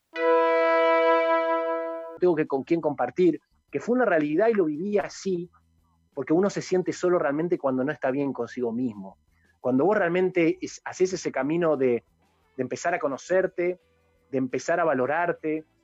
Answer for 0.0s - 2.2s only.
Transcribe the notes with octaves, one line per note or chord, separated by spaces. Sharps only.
E4 B4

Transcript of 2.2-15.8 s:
tengo que con quién compartir, que fue una realidad y lo viví así, porque uno se siente solo realmente cuando no está bien consigo mismo. Cuando vos realmente haces ese camino de, de empezar a conocerte, de empezar a valorarte,